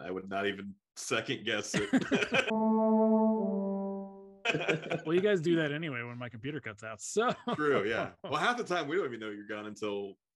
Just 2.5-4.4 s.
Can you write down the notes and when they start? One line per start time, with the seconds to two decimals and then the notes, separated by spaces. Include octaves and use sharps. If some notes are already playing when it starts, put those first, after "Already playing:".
Already playing: A3
3.38 G3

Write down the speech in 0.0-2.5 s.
I would not even second guess it.